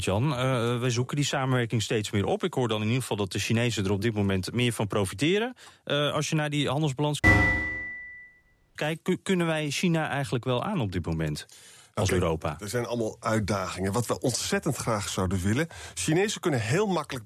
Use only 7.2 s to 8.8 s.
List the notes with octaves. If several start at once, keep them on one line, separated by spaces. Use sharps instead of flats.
A#1 D#2 G#2 B6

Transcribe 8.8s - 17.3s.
kijkt, kunnen wij China eigenlijk wel aan op dit moment? Als okay, Europa. Er zijn allemaal uitdagingen. Wat we ontzettend graag zouden willen. Chinezen kunnen heel makkelijk